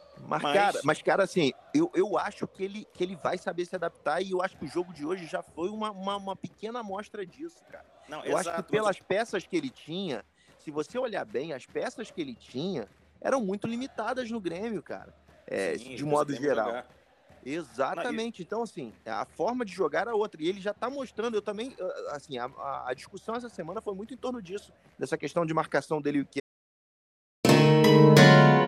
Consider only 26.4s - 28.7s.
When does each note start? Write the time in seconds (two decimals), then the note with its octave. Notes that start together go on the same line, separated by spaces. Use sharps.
27.45 D3 D#3 A3
27.84 D3 G#3 B5
28.17 F#3 B3 F4